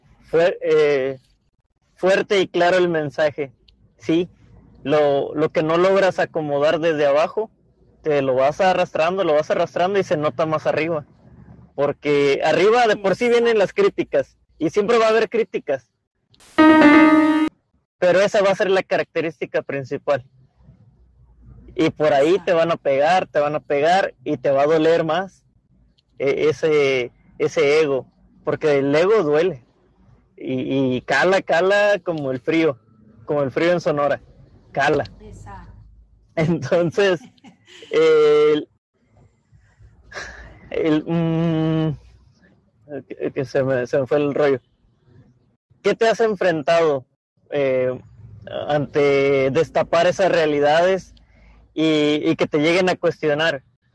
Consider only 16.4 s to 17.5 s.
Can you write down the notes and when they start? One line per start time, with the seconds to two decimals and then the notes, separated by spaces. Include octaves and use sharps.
16.58 D#4
16.69 D#4
16.81 D4
16.93 D#4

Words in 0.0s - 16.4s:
Eh, fuerte y claro el mensaje. Sí, lo, lo que no logras acomodar desde abajo, te lo vas arrastrando, lo vas arrastrando y se nota más arriba. Porque arriba de por sí vienen las críticas y siempre va a haber críticas,